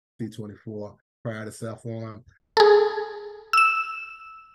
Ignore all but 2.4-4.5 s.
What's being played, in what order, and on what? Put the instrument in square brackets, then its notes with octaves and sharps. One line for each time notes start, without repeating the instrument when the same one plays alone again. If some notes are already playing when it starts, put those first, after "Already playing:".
[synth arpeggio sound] G#4 A4
E6 E7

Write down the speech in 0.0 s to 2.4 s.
C24 pride itself on.